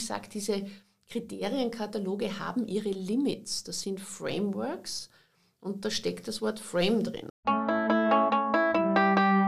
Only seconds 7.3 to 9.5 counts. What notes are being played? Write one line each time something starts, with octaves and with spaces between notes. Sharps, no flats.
A3 C#4
E4
E4
C#4
C#4
E4
G3 E4
G4
G4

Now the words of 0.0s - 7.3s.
sage, diese Kriterienkataloge haben ihre Limits. Das sind Frameworks und da steckt das Wort Frame drin.